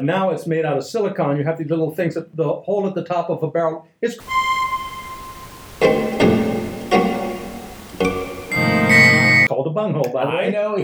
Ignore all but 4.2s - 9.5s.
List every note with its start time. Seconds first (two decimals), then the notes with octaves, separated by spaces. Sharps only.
4.29 C6
5.82 D2 D#3 G#3 C4
6.20 A#1 F2 A2 C3 G3 G#4
6.92 F#3 G3 A#3 C#4 F#4
8.01 F#2 D6
8.52 G#2 C3 D#3 F3 A3 A#3 C7
8.90 A#6 B6 C#7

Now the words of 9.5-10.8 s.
called a bung hole, by the way. I know.